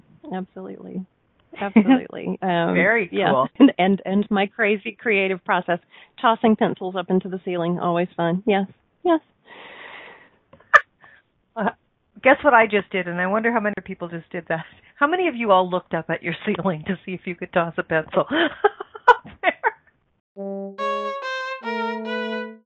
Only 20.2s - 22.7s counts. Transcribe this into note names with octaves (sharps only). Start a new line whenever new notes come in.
G3
G#3 C#5
C5
A3 A#4
B4